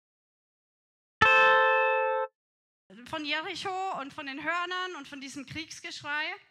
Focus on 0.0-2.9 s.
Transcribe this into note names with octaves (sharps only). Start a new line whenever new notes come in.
A4 C5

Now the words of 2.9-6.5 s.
von Jericho und von den Hörnern und von diesem Kriegsgeschrei?